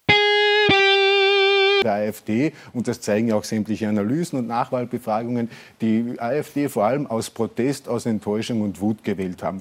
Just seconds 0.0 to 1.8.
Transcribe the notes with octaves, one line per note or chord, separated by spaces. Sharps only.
G#4
G4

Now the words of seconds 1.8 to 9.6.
der AfD, und das zeigen ja auch sämtliche Analysen und Nachwahlbefragungen, die AfD vor allem aus Protest, aus Enttäuschung und Wut gewählt haben.